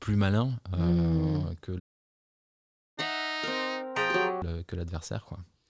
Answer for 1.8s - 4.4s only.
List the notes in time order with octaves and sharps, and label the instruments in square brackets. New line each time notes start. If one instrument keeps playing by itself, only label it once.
[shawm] D#4 [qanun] E5 F#5 A#5
[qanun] C4 A#4
[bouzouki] F3 G#4 A#5 [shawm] G5
[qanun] F#3 G4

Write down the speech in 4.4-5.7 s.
que l'adversaire, quoi.